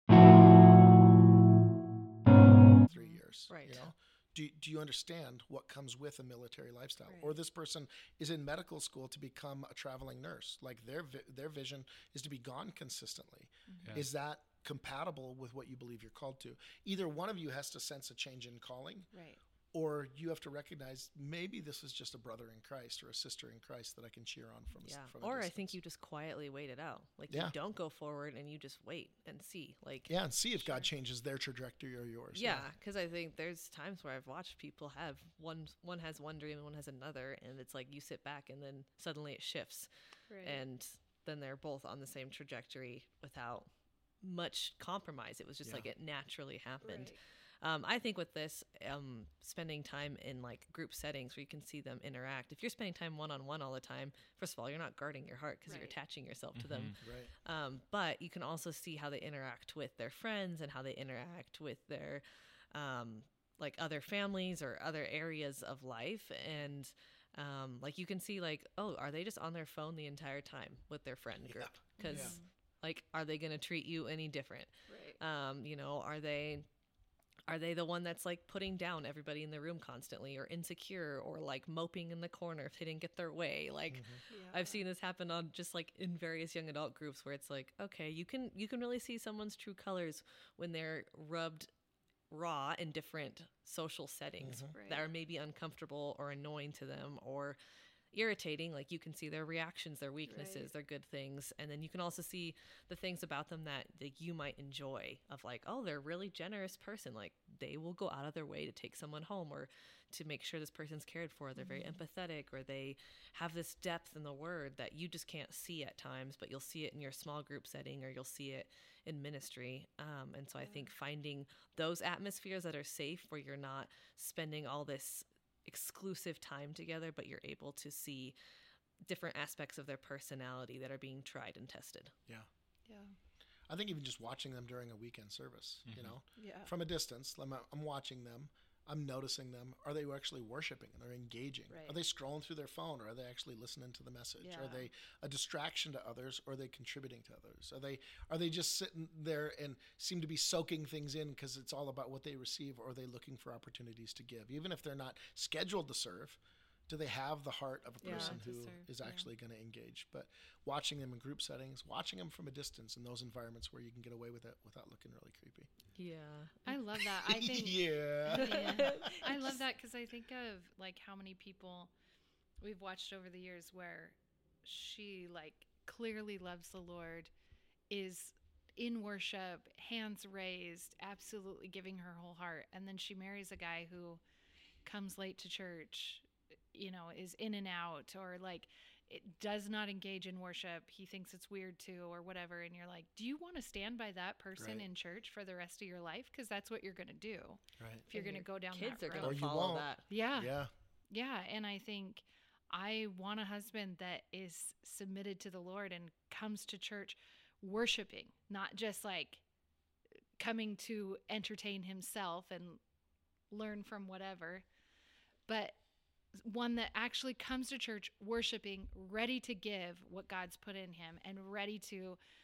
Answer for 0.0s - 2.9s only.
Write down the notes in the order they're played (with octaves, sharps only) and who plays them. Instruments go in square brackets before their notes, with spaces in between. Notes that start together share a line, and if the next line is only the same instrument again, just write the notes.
[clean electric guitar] A2 F3 E4 F#4
G#2 B2 C#4